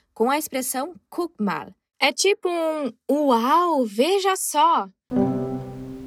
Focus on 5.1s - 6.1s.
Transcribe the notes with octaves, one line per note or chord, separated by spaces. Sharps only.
B3
G3
C3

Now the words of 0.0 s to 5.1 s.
com a expressão guck mal. É tipo um Uau, veja só.